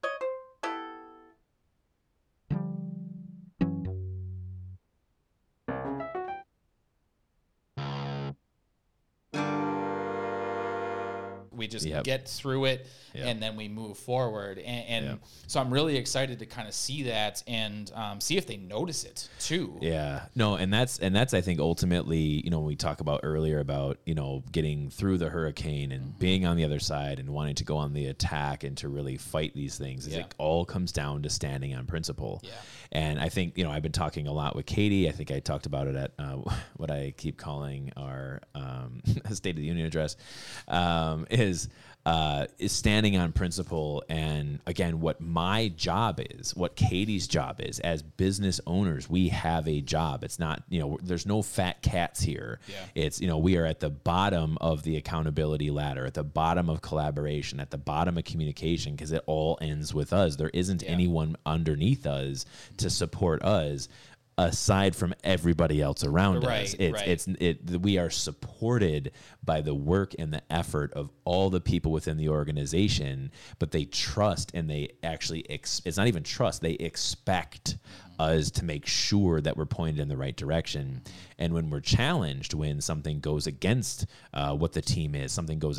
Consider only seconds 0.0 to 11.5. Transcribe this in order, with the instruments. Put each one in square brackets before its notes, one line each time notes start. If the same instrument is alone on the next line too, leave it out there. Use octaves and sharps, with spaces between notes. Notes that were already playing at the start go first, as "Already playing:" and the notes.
[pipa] C#5 D#5
C5
B3 E4 G4 A4
[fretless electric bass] D3 F3 G3
F#2 E3 F#3 C#4
F#2
[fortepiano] C2
C#3
E5
F#4
G5
[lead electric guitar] C#2
[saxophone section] G2 A#3 F4 [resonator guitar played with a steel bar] D3 G3 D4